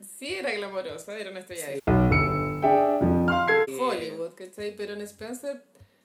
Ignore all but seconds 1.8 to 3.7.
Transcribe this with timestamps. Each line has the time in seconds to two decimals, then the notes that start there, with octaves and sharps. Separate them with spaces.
1.87 B1
2.11 G1 E6 C#7
2.62 D4 G#4 E5 G5
3.01 F2 F3
3.28 F5 C6 F6
3.48 A4 G#6 C7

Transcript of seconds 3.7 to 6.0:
de Hollywood, ¿cachai? Pero en Spencer,